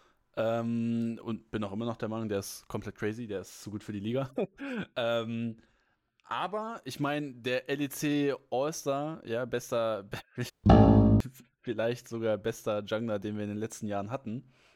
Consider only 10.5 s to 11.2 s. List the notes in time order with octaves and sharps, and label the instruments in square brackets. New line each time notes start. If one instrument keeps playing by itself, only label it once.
[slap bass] A1 G#2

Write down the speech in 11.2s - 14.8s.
vielleicht sogar bester Jungler, den wir in den letzten Jahren hatten,